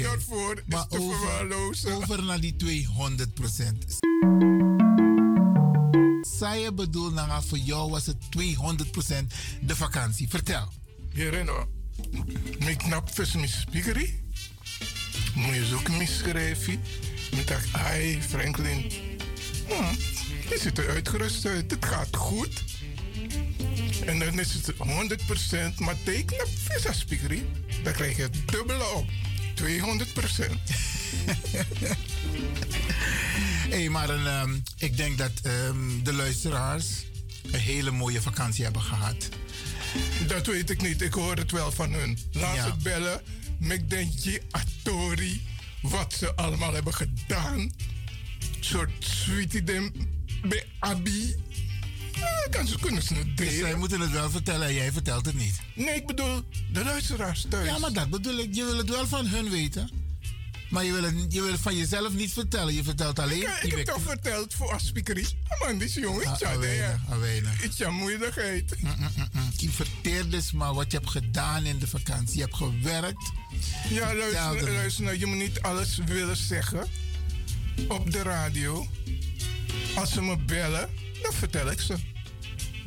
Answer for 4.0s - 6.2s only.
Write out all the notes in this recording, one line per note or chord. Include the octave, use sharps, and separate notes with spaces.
E4
F#3
E4
F#3
A3
E4
A3
F#3
D3
D3
E4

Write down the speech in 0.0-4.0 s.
daarvoor maar is over, over naar die 200 procent.